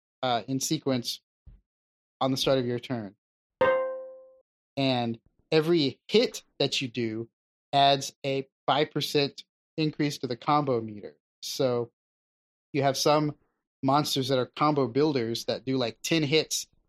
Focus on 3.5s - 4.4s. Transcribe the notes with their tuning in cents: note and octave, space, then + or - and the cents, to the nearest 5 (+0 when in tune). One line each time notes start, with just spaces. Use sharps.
C5 +0 A#5 +0